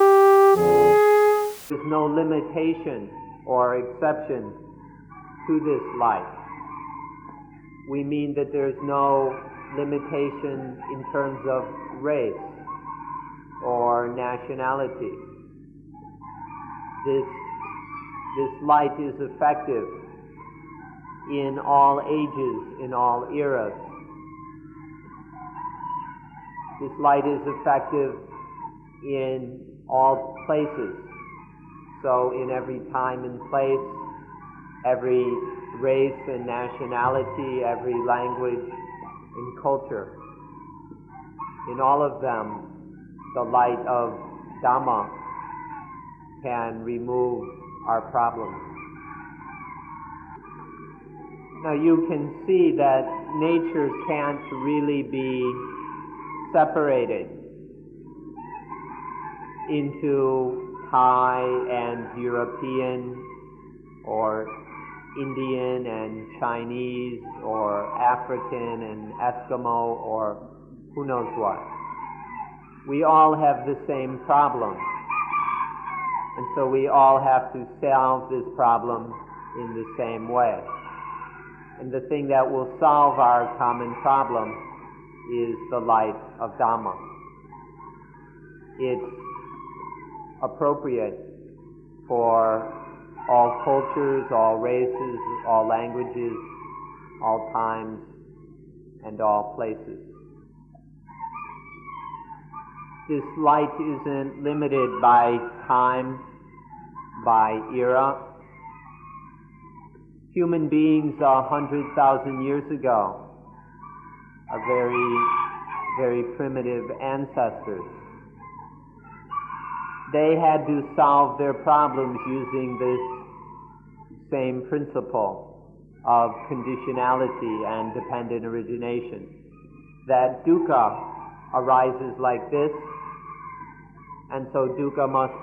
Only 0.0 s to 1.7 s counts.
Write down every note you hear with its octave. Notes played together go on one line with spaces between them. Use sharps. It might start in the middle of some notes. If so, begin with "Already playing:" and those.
Already playing: G4
F2 D3 F3 G#4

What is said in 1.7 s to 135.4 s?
is no limitation or exception to this light. We mean that there's no limitation in terms of race or nationality this, this light is effective in all ages, in all eras. This light is effective in all places. So, in every time and place, every race and nationality, every language and culture, in all of them, the light of Dhamma can remove our problems. Now you can see that nature can't really be separated into Thai and European or Indian and Chinese or African and Eskimo or who knows what. We all have the same problem. And so we all have to solve this problem in the same way. And the thing that will solve our common problem is the light of Dhamma. It's appropriate for all cultures, all races, all languages, all times, and all places. This light isn't limited by time by era. Human beings a hundred thousand years ago are very, very primitive ancestors. They had to solve their problems using this same principle of conditionality and dependent origination. That dukkha arises like this, and so dukkha must